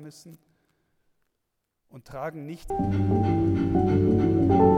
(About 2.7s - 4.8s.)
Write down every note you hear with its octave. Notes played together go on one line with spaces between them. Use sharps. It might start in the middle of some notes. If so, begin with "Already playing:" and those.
Already playing: G4 G5
G2
F#3
A2 G4 G5
E3
F#2
E3
G2 F#4 F#5
D3 F#3
A2
E3
F#2
G4 G5
F#3
A4 A5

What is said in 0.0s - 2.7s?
müssen und tragen nicht